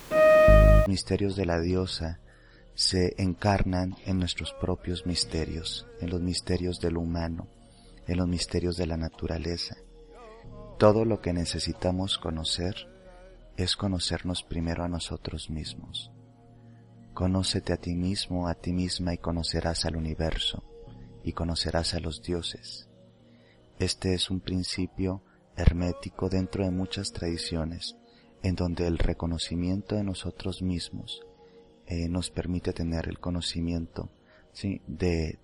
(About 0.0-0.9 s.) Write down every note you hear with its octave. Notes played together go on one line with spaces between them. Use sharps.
D#5
G#1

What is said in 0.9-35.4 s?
misterios de la diosa se encarnan en nuestros propios misterios, en los misterios de lo humano, en los misterios de la naturaleza. Todo lo que necesitamos conocer es conocernos primero a nosotros mismos. Conócete a ti mismo, a ti misma y conocerás al universo y conocerás a los dioses. Este es un principio hermético dentro de muchas tradiciones en donde el reconocimiento de nosotros mismos eh, nos permite tener el conocimiento de